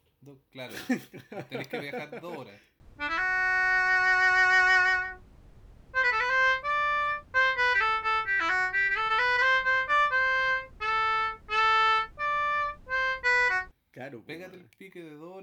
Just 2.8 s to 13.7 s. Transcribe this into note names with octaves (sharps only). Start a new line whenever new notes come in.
D4
E4
F#4
C5
B4
A4
B4
C5
D5
C5
B4
G4
A4
A4
G4
E4
F#4
G4
G4
A4
A4
B4
B4
C5
C5
D5
C5
A4
A4
D5
C5
B4
F#4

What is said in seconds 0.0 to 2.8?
Do- claro, tenés que viajar dos horas.